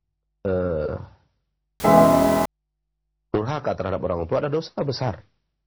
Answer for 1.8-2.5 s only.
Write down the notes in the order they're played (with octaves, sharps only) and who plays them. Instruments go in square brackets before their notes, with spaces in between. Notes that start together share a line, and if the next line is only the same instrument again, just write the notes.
[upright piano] E1 E2 C#3 G#3 B3 E5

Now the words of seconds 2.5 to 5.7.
durhaka terhadap orang tua ada dosa besar.